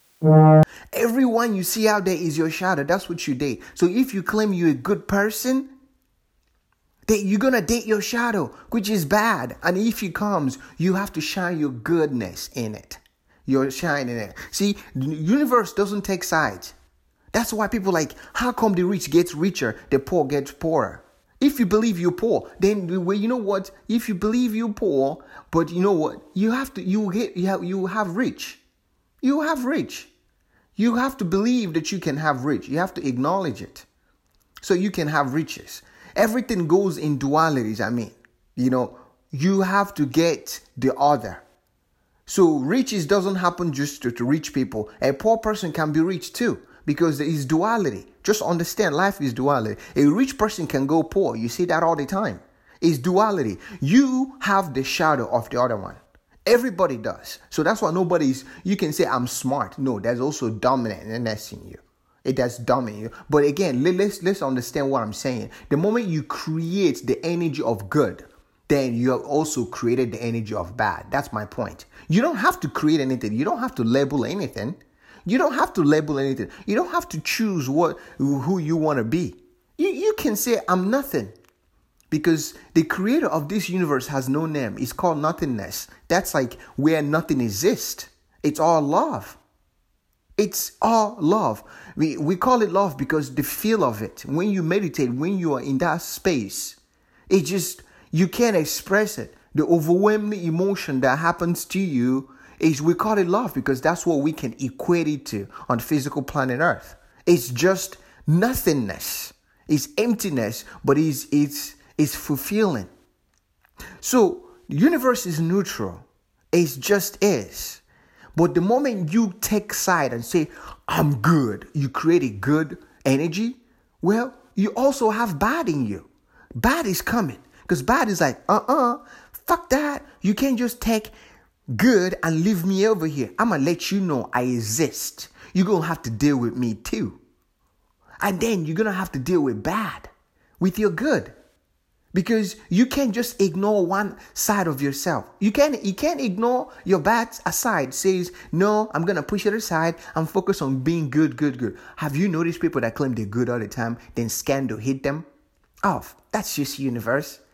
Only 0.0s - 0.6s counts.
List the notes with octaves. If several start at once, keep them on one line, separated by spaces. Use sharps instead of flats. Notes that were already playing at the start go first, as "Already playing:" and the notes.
D#3